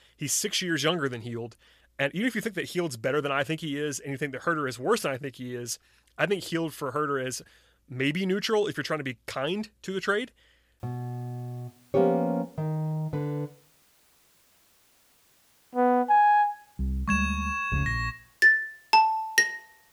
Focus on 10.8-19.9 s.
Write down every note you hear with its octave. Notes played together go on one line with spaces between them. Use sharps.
B2
F3 A#3 B3 C#4 G4 C#5
D#3
D3 B4
B3
G#5
C2
D2 G3 G#3 C#6 G#6 E7
F1 C#2 C#3
A#1 A#6
A6
A5
A#6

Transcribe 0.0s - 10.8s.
He's six years younger than Hield. And even if you think that Hield's better than I think he is, and you think that Huerter is worse than I think he is, I think Hield for Huerter is maybe neutral if you're trying to be kind to the trade,